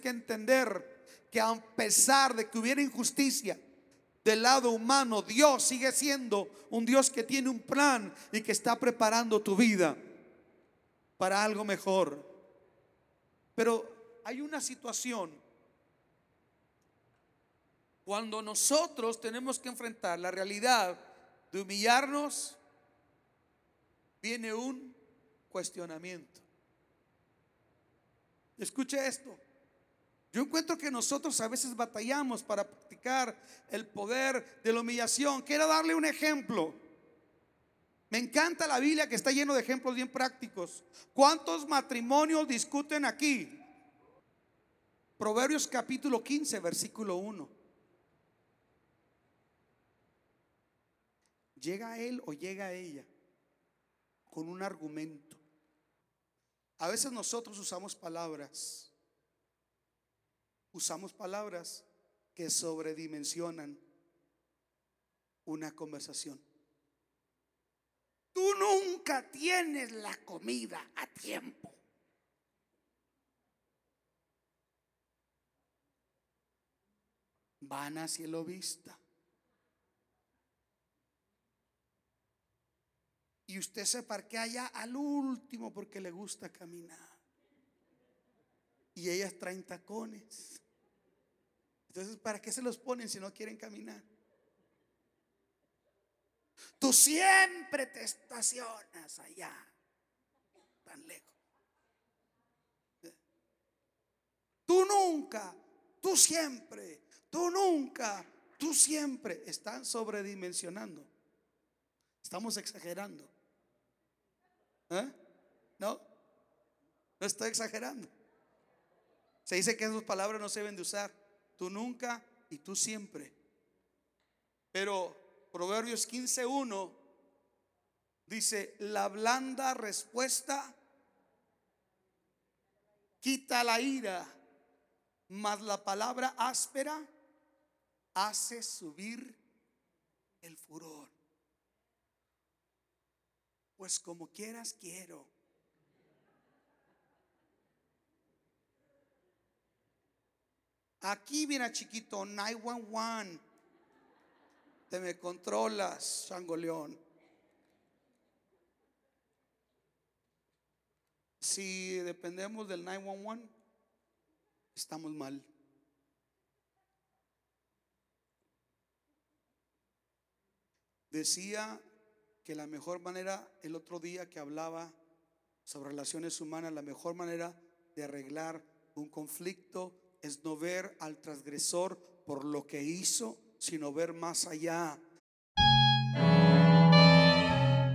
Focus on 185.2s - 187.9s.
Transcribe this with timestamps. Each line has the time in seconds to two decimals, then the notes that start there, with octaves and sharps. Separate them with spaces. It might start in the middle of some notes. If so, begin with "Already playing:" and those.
185.58 C3 A3 G#5
186.15 F#2 C#3 E3 D4 E5
186.92 F2 A4 D5 D#5
187.49 C3 C#4